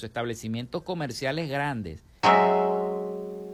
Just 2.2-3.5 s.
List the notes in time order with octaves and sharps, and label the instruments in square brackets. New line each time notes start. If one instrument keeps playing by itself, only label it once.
[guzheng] F#3 G#3 C4 E5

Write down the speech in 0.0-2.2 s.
Establecimientos comerciales grandes,